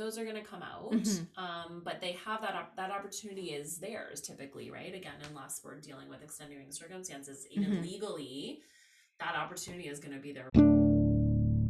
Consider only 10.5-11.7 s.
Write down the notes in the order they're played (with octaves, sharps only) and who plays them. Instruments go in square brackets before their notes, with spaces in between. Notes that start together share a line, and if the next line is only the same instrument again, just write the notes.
[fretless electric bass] D1 A2 C#4 D4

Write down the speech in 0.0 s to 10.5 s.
those are going to come out Mhm. um but they have that op- that opportunity is theirs typically right again unless we're dealing with extenuating circumstances even Mhm. legally that opportunity is going to be their